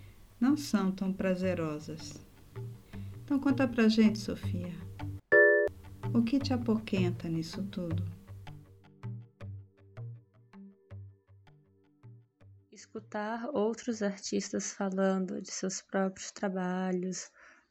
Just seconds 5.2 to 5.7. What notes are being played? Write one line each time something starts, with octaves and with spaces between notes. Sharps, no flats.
F4 G#4 B4 D5 A6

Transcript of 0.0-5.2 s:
não são tão prazerosas. Então conta pra gente, Sofia,